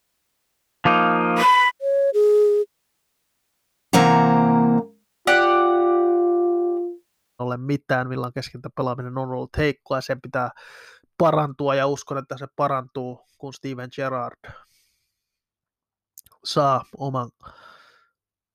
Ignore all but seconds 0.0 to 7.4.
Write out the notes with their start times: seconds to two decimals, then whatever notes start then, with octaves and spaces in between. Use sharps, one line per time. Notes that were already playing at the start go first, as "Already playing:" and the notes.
0.85 F3 A#3 D#4
1.38 B5
1.81 C#5
2.14 G#4
3.93 C3 E3 A#3 C5 F#5 A#5
5.27 F4 G4 D5 F#5